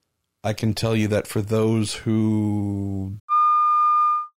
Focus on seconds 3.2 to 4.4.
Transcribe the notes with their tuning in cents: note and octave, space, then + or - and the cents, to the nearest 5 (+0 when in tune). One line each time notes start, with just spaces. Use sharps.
D#6 -45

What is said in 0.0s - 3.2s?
I can tell you that for those who